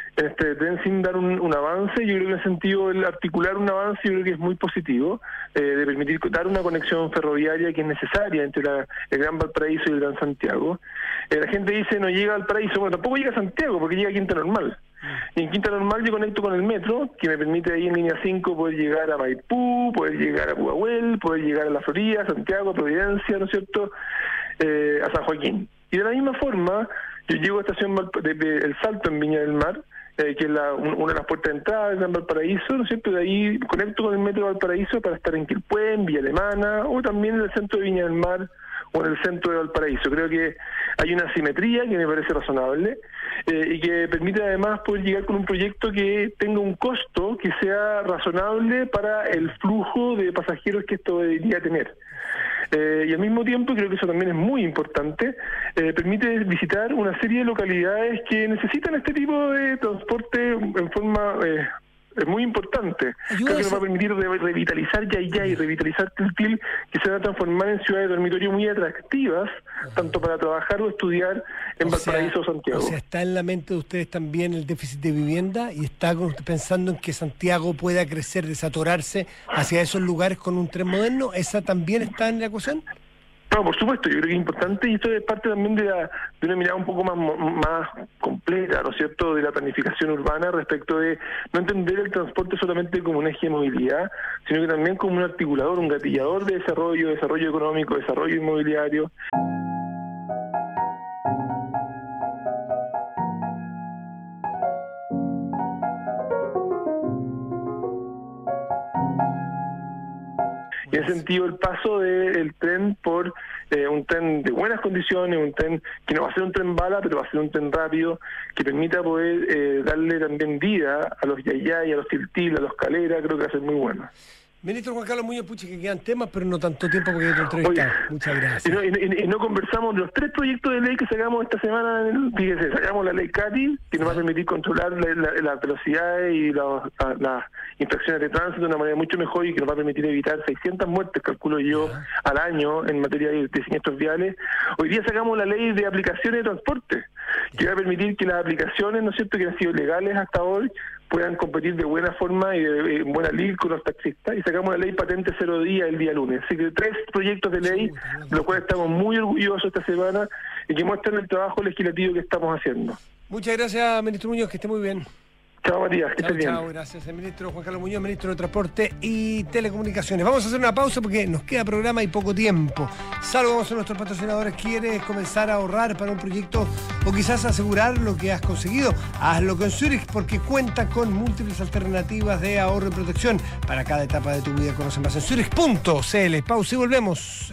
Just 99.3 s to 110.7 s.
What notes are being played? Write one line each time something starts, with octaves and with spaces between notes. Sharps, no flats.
G#2 F3 C4 F5 G#5
D#5 F#5
F5 G#5
F#5 A#5
C2 A#2 G#3 C#4 F5 G#5
G#5
F#5 A#5
F5 G#5
F5 G#5
D#5 F#5
D#5 F#5
F5 G#5
G#2 F3 A#3 F#5 A#5
F5 G#5
G#5
F#5
C#5 F5
F#2 C#3 F3 A#3 C#4
G#5
F#5 A#5
F5 G#5
D#5 F#5
C5 D#5
A#4 C#5
G#4 C5
F#4 A#4
F4 G#4
D#4
C2 A#2 G#3 C4 F4
F4
F4 G#4
F#4 A#4
C#5 F5
F5 G#5
C#2 C3 F3 C4 F#5 A#5
F5 G#5
F5 G#5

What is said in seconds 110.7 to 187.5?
Y en ese sentido, el paso del tren por eh, un tren de buenas condiciones, un tren que no va a ser un tren bala, pero va a ser un tren rápido, que permita poder eh, darle también vida a los yayay, a los tiltil, a los calera, creo que va a ser muy bueno. Ministro Juan Carlos Muñoz, pucha, que quedan temas, pero no tanto tiempo porque hay otro entrevistado. Oye, Muchas gracias. Y no, y- y- no conversamos de los tres proyectos de ley que sacamos esta semana. Fíjese, sacamos la ley CATI, que nos va a permitir controlar la, la- las velocidades y la- la- las infracciones de tránsito de una manera mucho mejor y que nos va a permitir evitar 600 muertes, calculo yo, al año en materia de, de siniestros viales. Hoy día sacamos la ley de aplicaciones de transporte, que va a permitir que las aplicaciones, ¿no es cierto?, que han sido legales hasta hoy, puedan competir de buena forma y de, en buena lid con los taxistas y sacamos la ley patente cero día el día lunes. Así que tres proyectos de ley, de los cuales estamos muy orgullosos esta semana y que muestran el trabajo legislativo que estamos haciendo. Muchas gracias, ministro Muñoz, que esté muy bien. Chao Matías, que Chao, estés bien. chao, gracias. El ministro Juan Carlos Muñoz, ministro de Transporte y Telecomunicaciones. Vamos a hacer una pausa porque nos queda programa y poco tiempo. Saludamos a nuestros patrocinadores. ¿Quieres comenzar a ahorrar para un proyecto o quizás asegurar lo que has conseguido? Hazlo con Zurich porque cuenta con múltiples alternativas de ahorro y protección para cada etapa de tu vida. Conoce más en Zurich.cl. Pausa y volvemos.